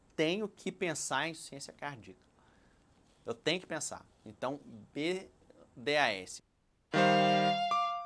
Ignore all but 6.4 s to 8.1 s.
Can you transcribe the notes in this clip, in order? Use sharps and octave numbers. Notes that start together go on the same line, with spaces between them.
D#3 G3 C5 F5
D6